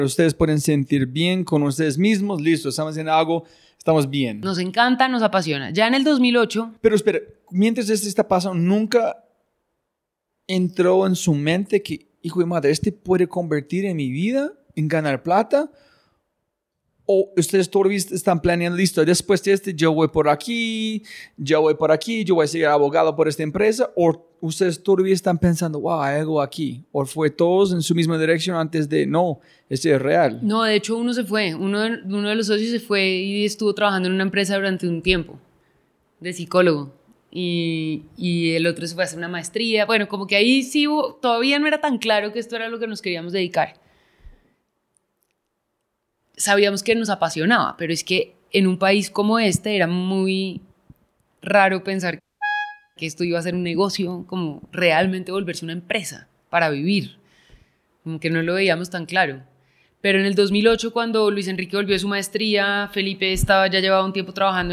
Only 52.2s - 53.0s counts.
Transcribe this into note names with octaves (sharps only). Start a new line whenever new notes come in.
G#5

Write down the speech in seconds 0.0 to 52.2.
ustedes pueden sentir bien con ustedes mismos. Listo, estamos haciendo algo, estamos bien. Nos encanta, nos apasiona. Ya en el 2008, Pero espera, mientras esto está pasando, nunca entró en su mente que, hijo de madre, este puede convertir en mi vida, en ganar plata. O ustedes todavía están planeando, listo, después de este yo voy por aquí, yo voy por aquí, yo voy a ser abogado por esta empresa. O ustedes todavía están pensando, wow, algo aquí. O fue todos en su misma dirección antes de, no, este es real. no, de hecho uno se fue, uno uno de los socios se fue y estuvo trabajando en una empresa durante un tiempo de psicólogo. Y, y el otro se fue a hacer una maestría. Bueno, como que ahí sí todavía no era tan claro que esto era lo que nos queríamos dedicar. Sabíamos que nos apasionaba, pero es que en un país como este era muy raro pensar